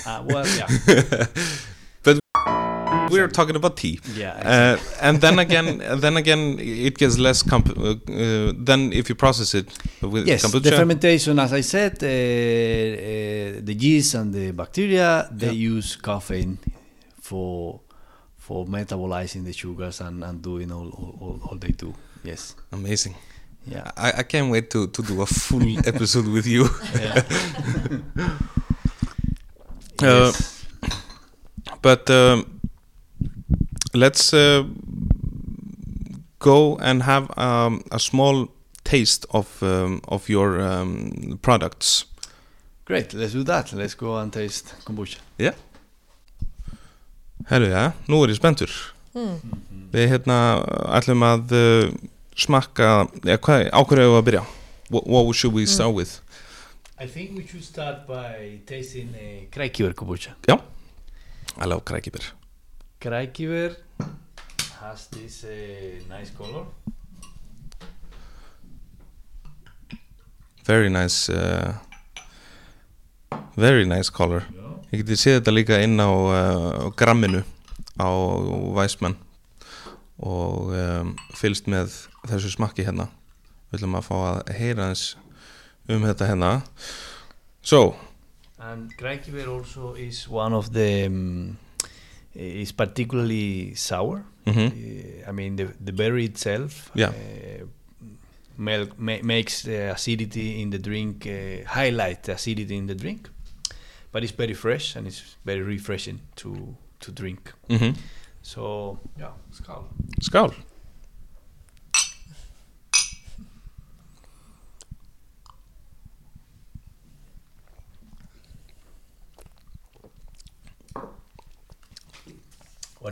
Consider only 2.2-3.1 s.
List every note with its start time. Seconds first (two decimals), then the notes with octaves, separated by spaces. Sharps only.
2.35 C#6
2.46 A#1 B5
2.87 E3 B5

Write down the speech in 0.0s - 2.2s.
Uh, well, yeah, But